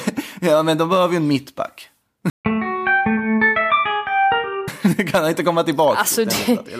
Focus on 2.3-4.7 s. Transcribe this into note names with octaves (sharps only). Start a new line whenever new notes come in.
A3
F#4
G5
A3
A3
A4
E5
D6
G#4
G5
A#4
G4